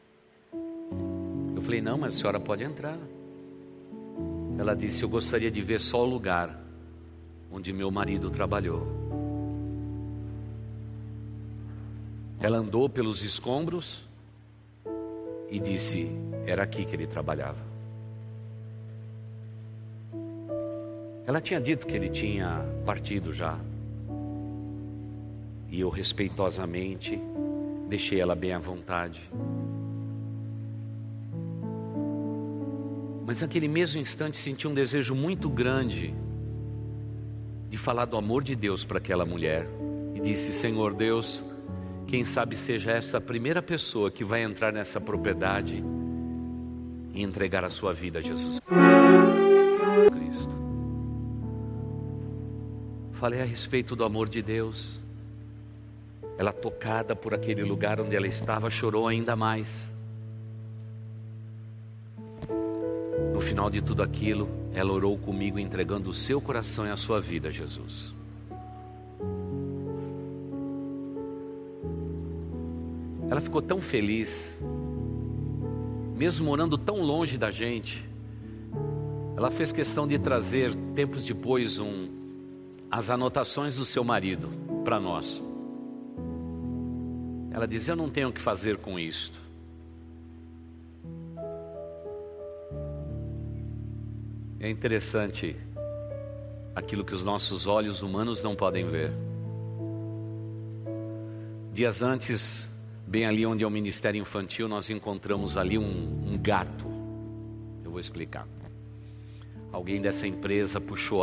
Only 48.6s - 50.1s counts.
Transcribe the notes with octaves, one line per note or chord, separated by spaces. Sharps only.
F3 A3 C#4 F#4
G4
G3 G#4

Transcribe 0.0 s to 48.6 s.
Eu falei: Não, mas a senhora pode entrar. Ela disse: Eu gostaria de ver só o lugar onde meu marido trabalhou. Ela andou pelos escombros e disse: Era aqui que ele trabalhava. Ela tinha dito que ele tinha partido já. E eu respeitosamente deixei ela bem à vontade. Mas naquele mesmo instante senti um desejo muito grande de falar do amor de Deus para aquela mulher. E disse: Senhor Deus, quem sabe seja esta a primeira pessoa que vai entrar nessa propriedade e entregar a sua vida a Jesus